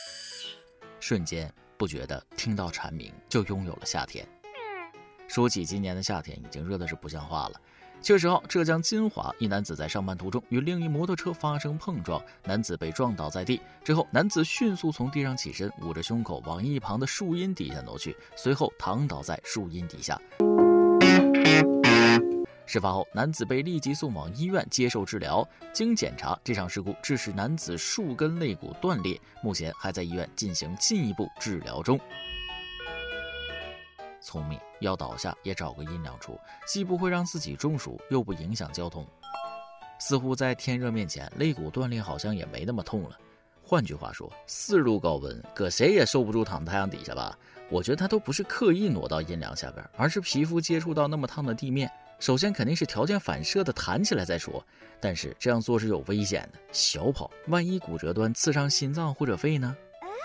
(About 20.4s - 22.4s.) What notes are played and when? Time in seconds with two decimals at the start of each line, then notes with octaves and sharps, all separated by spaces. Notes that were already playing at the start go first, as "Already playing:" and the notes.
Already playing: G#3 F4
20.58 F4
21.01 F#3 C#4
21.45 D#3 G#4
21.85 B2
21.89 A#2 F4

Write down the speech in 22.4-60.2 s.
事发后，男子被立即送往医院接受治疗。经检查，这场事故致使男子数根肋骨断裂，目前还在医院进行进一步治疗中。聪明，要倒下也找个阴凉处，既不会让自己中暑，又不影响交通。似乎在天热面前，肋骨断裂好像也没那么痛了。换句话说，四十度高温，搁谁也受不住躺太阳底下吧？我觉得他都不是刻意挪到阴凉下边，而是皮肤接触到那么烫的地面，首先肯定是条件反射的弹起来再说。但是这样做是有危险的，小跑，万一骨折端刺伤心脏或者肺呢？